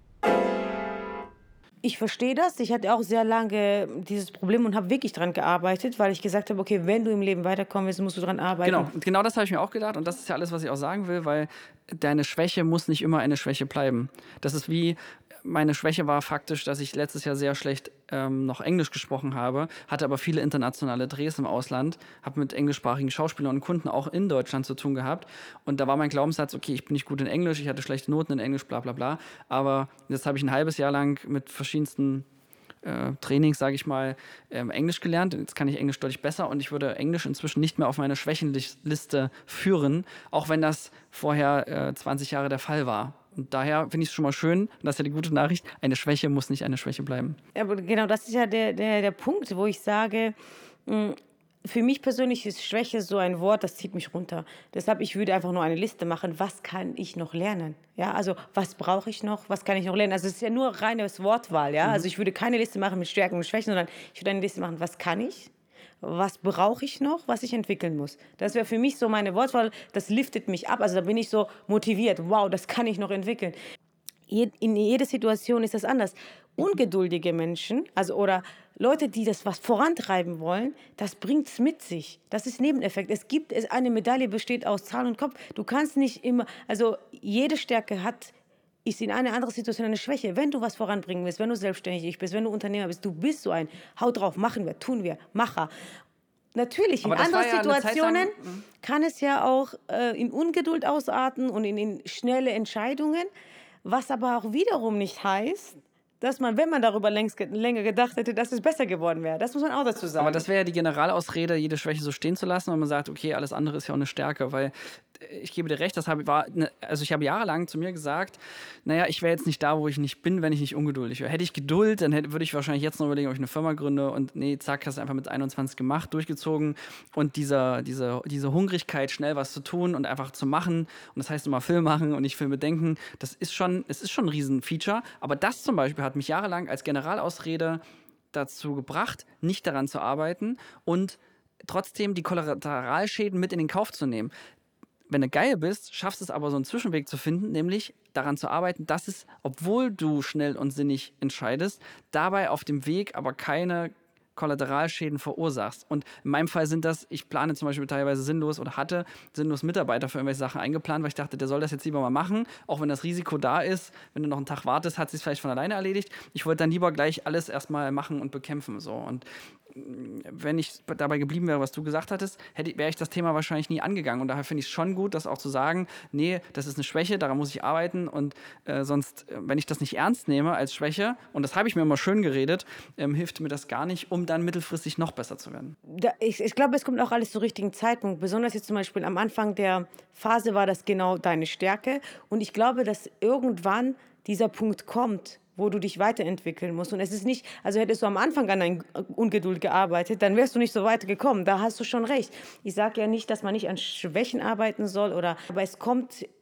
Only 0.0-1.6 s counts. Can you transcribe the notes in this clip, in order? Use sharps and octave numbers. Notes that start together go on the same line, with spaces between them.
G3 A3 B3 C4 F4 G#4